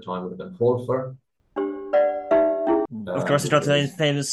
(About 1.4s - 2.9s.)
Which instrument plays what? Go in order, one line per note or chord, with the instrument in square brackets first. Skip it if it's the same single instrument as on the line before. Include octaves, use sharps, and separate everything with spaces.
[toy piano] D4 G4 C5
B4 D5 F#5
D#4 G4 B4 E5
C#4 E4 G#4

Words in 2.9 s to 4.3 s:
Of course, you got the famous